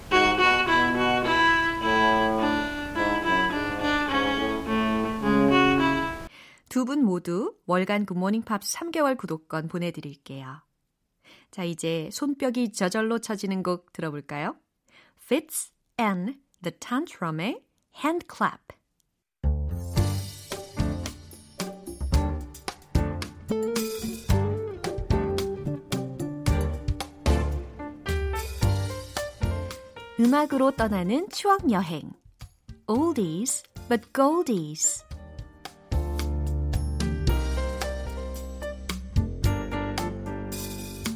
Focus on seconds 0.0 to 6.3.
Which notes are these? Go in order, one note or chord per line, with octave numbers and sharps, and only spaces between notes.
G#2 F#4
B2 F#4
B2 E4
F#4
E4
A2 E4
D4
G#2 E4
F#2 E4
G#2 D4
D4
G#2 C#4
A2
A2 A3
C#3 G#3
F#4
E4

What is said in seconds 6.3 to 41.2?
두 분 모두 월간 굿모닝 팝스 3개월 구독권 보내드릴게요. 자, 이제 손뼉이 저절로 쳐지는 곡 들어볼까요? Fits and The Tantrum의 Hand Clap. 음악으로 떠나는 추억 여행. Oldies but goldies.